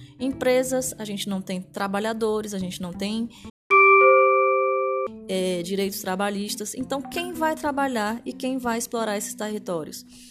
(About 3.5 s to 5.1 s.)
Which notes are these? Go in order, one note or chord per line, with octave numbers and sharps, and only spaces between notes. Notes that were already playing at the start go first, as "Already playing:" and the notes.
G4 D6 D7
C5